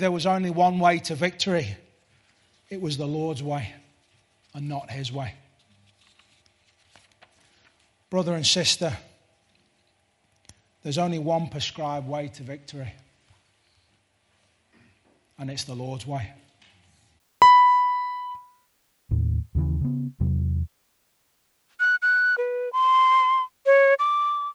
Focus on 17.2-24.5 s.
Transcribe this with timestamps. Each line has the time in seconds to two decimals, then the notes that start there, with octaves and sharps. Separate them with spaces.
17.42 B5
19.11 D#2 A2
19.55 D#2 C#3 E3
19.81 C#3 B3
20.20 E2 C3 F#3
21.80 F#6
22.02 F#6
22.38 B4
22.73 C6
23.66 C#5
23.99 D6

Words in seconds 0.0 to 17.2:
there was only one way to victory. It was the Lord's way and not his way. Brother and sister, there's only one prescribed way to victory, and it's the Lord's way.